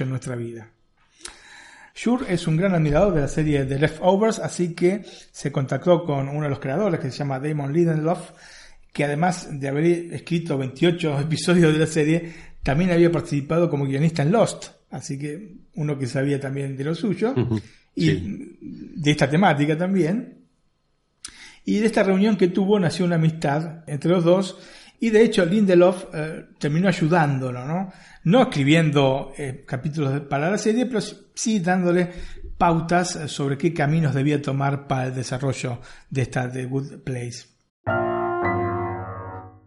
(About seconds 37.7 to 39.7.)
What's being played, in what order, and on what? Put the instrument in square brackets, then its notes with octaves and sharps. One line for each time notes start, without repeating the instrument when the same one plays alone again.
[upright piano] A#1 E5 F6 [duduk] F4
[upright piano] G#1 F#2 B6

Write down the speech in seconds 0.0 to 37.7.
en nuestra vida. Shure es un gran admirador de la serie The Leftovers, así que se contactó con uno de los creadores que se llama Damon Lindelof, que además de haber escrito 28 episodios de la serie, también había participado como guionista en Lost, así que uno que sabía también de lo suyo, y de esta temática también. Y de esta reunión que tuvo nació una amistad entre los dos, y de hecho Lindelof eh, terminó ayudándolo, ¿no? No escribiendo eh, capítulos para la serie, pero sí dándole pautas eh, sobre qué caminos debía tomar para el desarrollo de esta The Good Place.